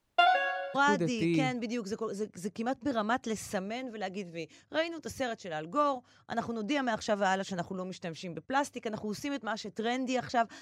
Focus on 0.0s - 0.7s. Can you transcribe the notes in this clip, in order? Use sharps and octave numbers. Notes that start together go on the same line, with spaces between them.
F5
F#5
C#5